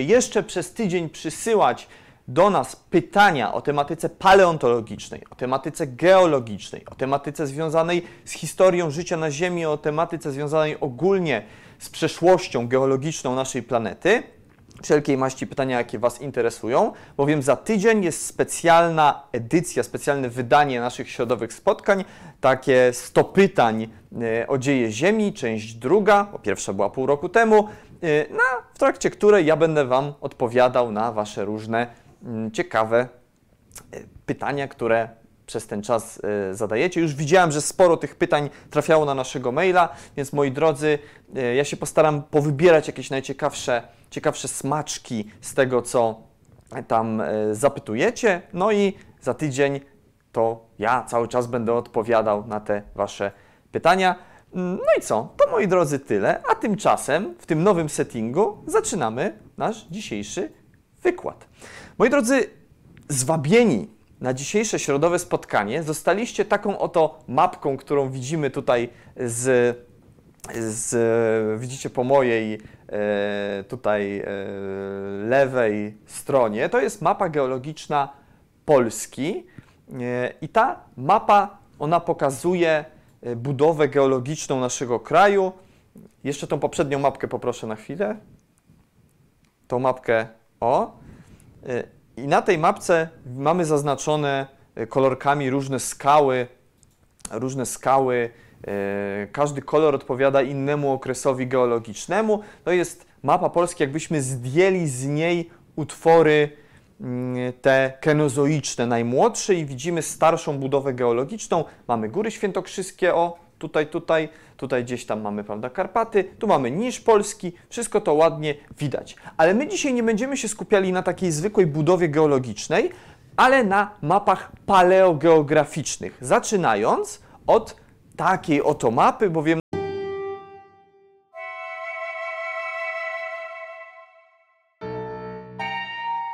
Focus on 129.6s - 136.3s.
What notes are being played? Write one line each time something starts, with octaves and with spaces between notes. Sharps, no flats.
G4
E5 F#5 C6 E6
B1 A4
G5 A#5 C#7 F7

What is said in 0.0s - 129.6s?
jeszcze przez tydzień przysyłać do nas pytania o tematyce paleontologicznej, o tematyce geologicznej, o tematyce związanej z historią życia na Ziemi, o tematyce związanej ogólnie z przeszłością geologiczną naszej planety, wszelkiej maści pytania, jakie Was interesują, bowiem za tydzień jest specjalna edycja, specjalne wydanie naszych środowych spotkań, takie 100 pytań e, o dzieje Ziemi, część druga, bo pierwsza była pół roku temu, e, na, w trakcie której ja będę Wam odpowiadał na Wasze różne ciekawe e, pytania, które przez ten czas y, zadajecie. Już widziałem, że sporo tych pytań trafiało na naszego maila, więc moi drodzy, y, ja się postaram powybierać jakieś najciekawsze ciekawsze smaczki z tego, co tam zapytujecie. No i za tydzień to ja cały czas będę odpowiadał na te Wasze pytania. No i co? To moi drodzy tyle, a tymczasem w tym nowym settingu zaczynamy nasz dzisiejszy wykład. Moi drodzy, zwabieni na dzisiejsze środowe spotkanie zostaliście taką oto mapką, którą widzimy tutaj z, z widzicie po mojej e, tutaj e, lewej stronie. To jest mapa geologiczna Polski e, i ta mapa ona pokazuje budowę geologiczną naszego kraju. Jeszcze tą poprzednią mapkę poproszę na chwilę. Tą mapkę o. I na tej mapce mamy zaznaczone e, kolorkami różne skały, różne skały. E, każdy kolor odpowiada innemu okresowi geologicznemu. To jest mapa Polski, jakbyśmy zdjęli z niej utwory mm, te kenozoiczne, najmłodsze i widzimy starszą budowę geologiczną. Mamy Góry Świętokrzyskie, o tutaj, tutaj, tutaj gdzieś tam mamy, prawda, Karpaty, tu mamy niż polski, wszystko to ładnie widać. Ale my dzisiaj nie będziemy się skupiali na takiej zwykłej budowie geologicznej, ale na mapach paleogeograficznych, zaczynając od takiej oto mapy, bowiem